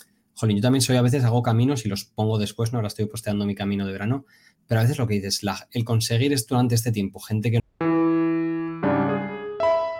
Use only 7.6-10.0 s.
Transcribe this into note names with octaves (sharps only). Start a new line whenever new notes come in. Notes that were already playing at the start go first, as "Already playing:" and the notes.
E3
G#2 C#3 G3 D4
G#4
E5 B5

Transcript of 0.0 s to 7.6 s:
jolín, yo también soy a veces, hago caminos y los pongo después, ¿no? Ahora estoy posteando mi camino de verano, pero a veces lo que dices, la, el conseguir esto durante este tiempo, gente que